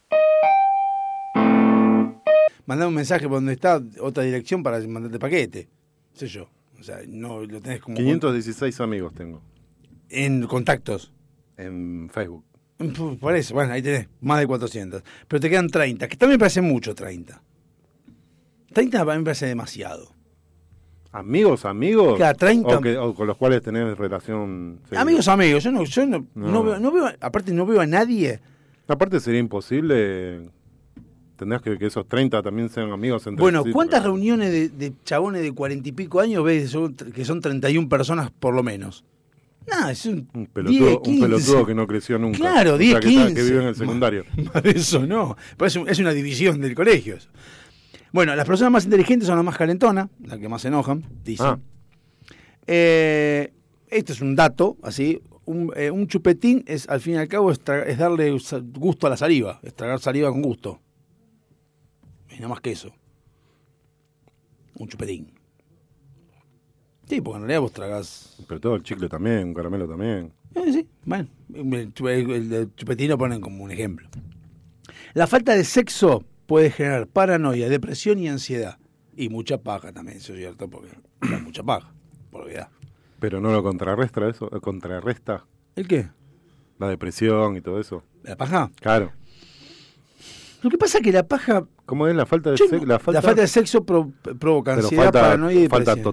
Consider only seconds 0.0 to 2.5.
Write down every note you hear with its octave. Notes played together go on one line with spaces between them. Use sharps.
D#5
G5
A2 A3 C4
D#5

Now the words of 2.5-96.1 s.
mandame un mensaje por donde está otra dirección para mandarte paquete. Sé yo. O sea, no lo tenés como 516 amigos tengo en contactos. en Facebook. Por eso, bueno, ahí tenés más de 400. Pero te quedan 30, que también me parece mucho 30. 30 a mí me parece demasiado. ¿Amigos, amigos? Claro, 30. O, que- o con los cuales tenés relación. seguida. Amigos, amigos, yo no, yo no, no No. veo, no veo, aparte no veo a nadie. Aparte sería imposible. Tendrás que que esos 30 también sean amigos entre Bueno, sí, ¿cuántas pero- reuniones de, de chabones de cuarenta y pico años ves que son, que son 31 personas por lo menos? No, es un, Un pelotudo, 10, un 15. pelotudo que no creció nunca. Claro, O 10, sea, que, está- 15. que vive en el secundario. De eso no. Pero es, un- es una división del colegio. Bueno, las personas más inteligentes son las más calentonas, las que más se enojan, dicen. Ah. Eh, este es un dato, así. Un, eh, un chupetín es, al fin y al cabo, es, darle gusto a la saliva, es tragar saliva con gusto. Y nada más que eso. Un chupetín. Sí, porque en realidad vos tragás Pero todo el chicle también, un caramelo también. eh, sí, bueno, el, chu- el- el chupetín lo ponen como un ejemplo. La falta de sexo puede generar paranoia, depresión y ansiedad. Y mucha paja también, eso es cierto, porque da mucha paja, por olvidar. Pero no lo contrarresta eso, eh, contrarresta ¿El qué? la depresión y todo eso. ¿La paja? Claro. Lo que pasa es que la paja... ¿Cómo es la falta de sexo? La falta, de sexo pro- provoca ansiedad, falta, paranoia y falta depresión.